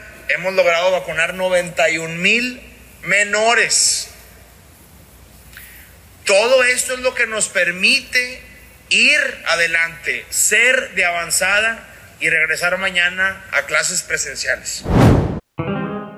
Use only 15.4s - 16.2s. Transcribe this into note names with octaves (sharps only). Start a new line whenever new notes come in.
E3
G3
C4
G#3